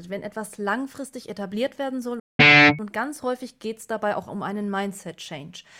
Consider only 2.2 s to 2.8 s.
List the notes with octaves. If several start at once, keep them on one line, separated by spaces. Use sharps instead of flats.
D3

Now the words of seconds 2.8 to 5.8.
Und ganz häufig geht es dabei auch um einen Mindset-Change.